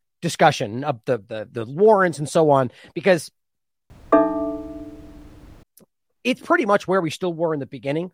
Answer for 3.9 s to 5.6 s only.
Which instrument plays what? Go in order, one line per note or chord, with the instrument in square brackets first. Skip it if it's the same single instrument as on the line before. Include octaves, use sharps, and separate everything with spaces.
[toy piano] D4 D#4 A4 E5 D6